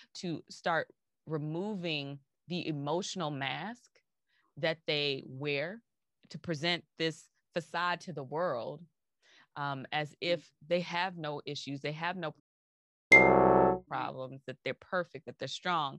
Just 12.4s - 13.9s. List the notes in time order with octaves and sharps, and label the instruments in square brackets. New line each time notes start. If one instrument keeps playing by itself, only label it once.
[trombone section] C2 F#3 A4 [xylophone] C7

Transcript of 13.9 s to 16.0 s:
problems, that they're perfect, that they're strong.